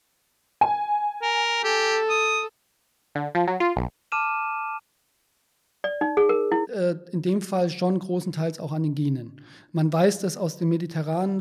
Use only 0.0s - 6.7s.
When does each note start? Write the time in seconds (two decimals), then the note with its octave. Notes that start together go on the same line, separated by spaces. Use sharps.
0.61 G#5
1.22 A#4
1.64 G4 A4
2.09 D#6
3.15 D3
3.35 F3
3.47 F#3
3.60 F4
3.76 B1
4.12 A5 D6 F6 D#7 E7
5.84 D5
6.01 D#4
6.17 G#4
6.29 A#4
6.52 E4